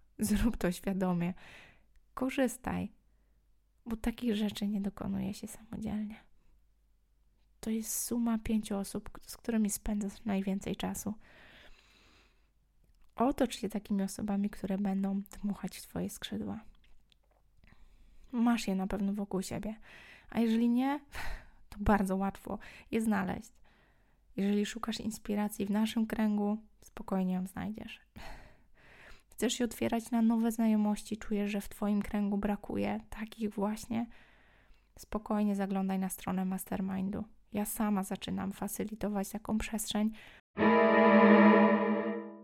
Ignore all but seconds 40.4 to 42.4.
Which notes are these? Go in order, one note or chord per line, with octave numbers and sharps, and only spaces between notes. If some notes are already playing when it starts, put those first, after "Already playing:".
G#3 A3 E4 G#4 A#4 D5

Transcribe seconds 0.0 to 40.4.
Zrób to świadomie korzystaj, bo takich rzeczy nie dokonuje się samodzielnie. to jest suma pięciu osób, z którymi spędzasz najwięcej czasu. Otocz się takimi osobami, które będą dmuchać w Twoje skrzydła. Masz je na pewno wokół siebie, a jeżeli nie, to bardzo łatwo je znaleźć. Jeżeli szukasz inspiracji w naszym kręgu, spokojnie ją znajdziesz. Chcesz się otwierać na nowe znajomości, czujesz, że w Twoim kręgu brakuje takich właśnie, spokojnie zaglądaj na stronę mastermindu. Ja sama zaczynam facylitować taką przestrzeń,